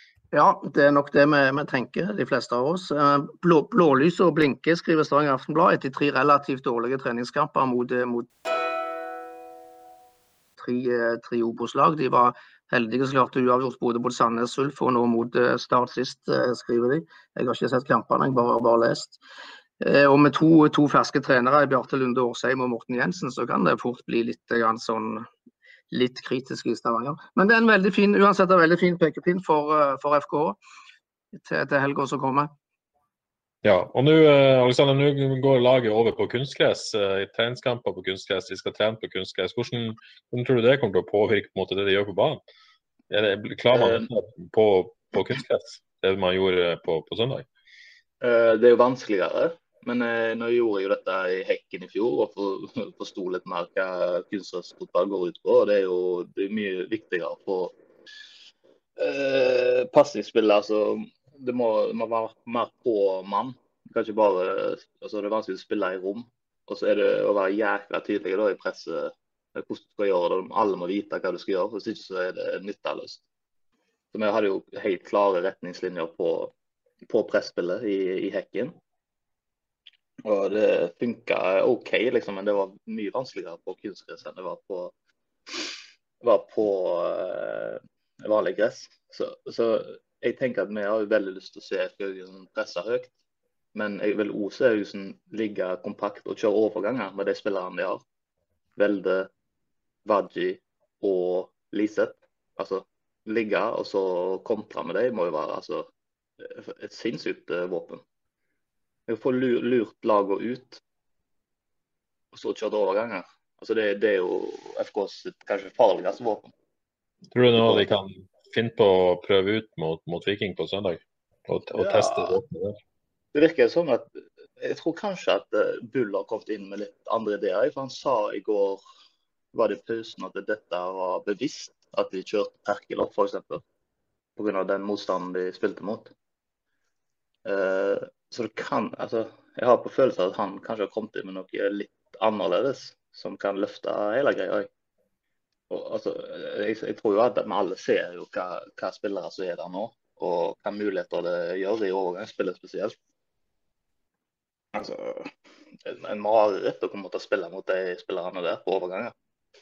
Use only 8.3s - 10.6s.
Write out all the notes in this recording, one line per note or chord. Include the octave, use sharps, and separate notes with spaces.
E4 F#4 B4 E5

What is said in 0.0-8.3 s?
Ja, det er nok det vi, vi tenker, de fleste av oss. Eh, blå, og blinke, skriver Stavanger Aftenblad, etter tre relativt dårlige treningskamper mot, eh, mot